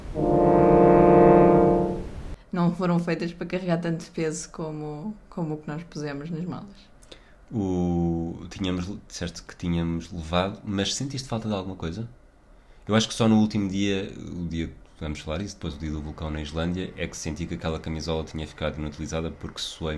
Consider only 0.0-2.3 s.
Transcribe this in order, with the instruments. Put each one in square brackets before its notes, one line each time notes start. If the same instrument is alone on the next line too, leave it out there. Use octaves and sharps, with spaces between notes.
[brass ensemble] C#2 F#2 D3 D#3 F3 F#3